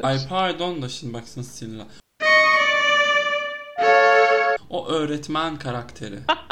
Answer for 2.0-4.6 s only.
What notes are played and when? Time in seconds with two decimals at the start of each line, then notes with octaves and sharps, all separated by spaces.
2.21 D#5 C#6
2.58 D5
3.79 A4 C#5 F5